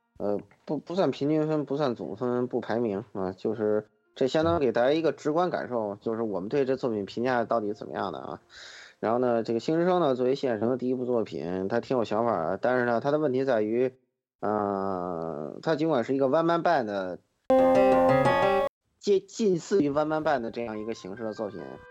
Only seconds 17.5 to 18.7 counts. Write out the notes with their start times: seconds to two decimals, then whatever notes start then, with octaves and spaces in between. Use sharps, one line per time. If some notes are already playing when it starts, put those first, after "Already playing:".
Already playing: C4
17.59 F2
17.75 G3
17.92 F2
18.09 C#3
18.25 F2 C#4
18.42 G3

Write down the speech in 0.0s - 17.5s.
呃，不不算平均分，不算总分，不排名啊，就是这相当于给大家一个直观感受，就是我们对这作品评价到底怎么样的啊。然后呢，这个《新之声》呢，作为新海诚的第一部作品，它挺有想法的，但是呢，它的问题在于，呃，它尽管是一个 one man band 的，